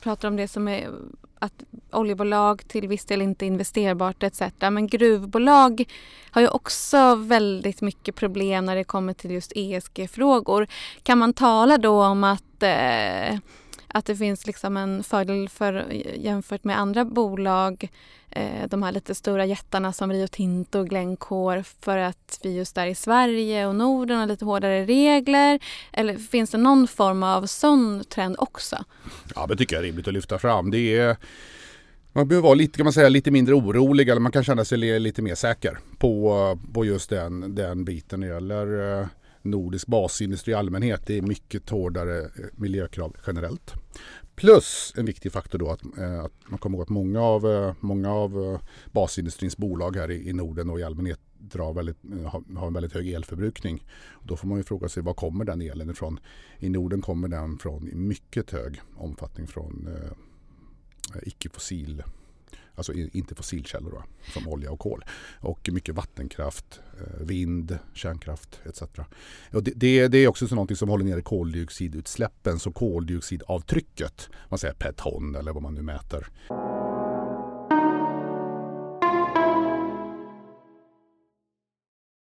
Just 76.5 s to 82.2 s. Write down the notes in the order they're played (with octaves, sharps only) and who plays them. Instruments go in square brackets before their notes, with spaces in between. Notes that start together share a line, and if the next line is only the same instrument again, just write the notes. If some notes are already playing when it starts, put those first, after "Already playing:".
Already playing: [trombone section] C2 B2 G#3
[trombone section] D3 F#3 A3 D4 F#4 [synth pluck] D#4
[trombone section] C#2 B2 G#3 [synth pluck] F4
[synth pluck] E4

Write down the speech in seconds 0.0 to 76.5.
pratar om det som är att oljebolag till viss del inte är investerbart etc. Men gruvbolag har ju också väldigt mycket problem när det kommer till just ESG-frågor. Kan man tala då om att eh, att det finns liksom en fördel för, jämfört med andra bolag, eh, de här lite stora jättarna som Rio Tinto och Glencore för att vi just är i Sverige och Norden har lite hårdare regler? Eller finns det någon form av sån trend också? Ja, det tycker jag är rimligt att lyfta fram. Det är man behöver vara lite, kan man säga, lite mindre orolig eller man kan känna sig lite mer säker på, på just den, den biten när det gäller eh, nordisk basindustri i allmänhet. Det är mycket hårdare eh, miljökrav generellt. Plus en viktig faktor då att, eh, att man kommer ihåg att många av, eh, många av basindustrins bolag här i, i Norden och i allmänhet drar väldigt, har, har en väldigt hög elförbrukning. Då får man ju fråga sig var kommer den elen ifrån? I Norden kommer den från i mycket hög omfattning från Eh, icke-fossil Alltså inte fossilkällor då, som olja och kol. Och mycket vattenkraft, eh, vind, kärnkraft etc. Och det, det, det är också något som håller nere koldioxidutsläppen. Så koldioxidavtrycket, man säger per ton eller vad man nu mäter,